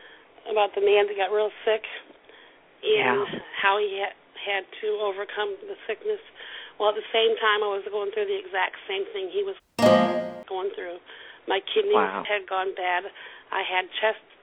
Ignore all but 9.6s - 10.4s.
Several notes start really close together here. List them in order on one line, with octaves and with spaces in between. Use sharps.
A#3 G#3 F3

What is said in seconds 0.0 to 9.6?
about the man that got real sick and yeah. how he had, had to overcome the sickness. Well, at the same time, I was going through the exact same thing he was